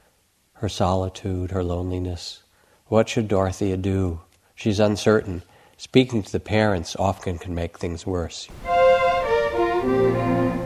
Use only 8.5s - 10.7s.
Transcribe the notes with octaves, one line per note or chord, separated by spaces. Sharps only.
C5 F5
A#4 D5
F4 A#4
A#2 F3 C4 G4
F4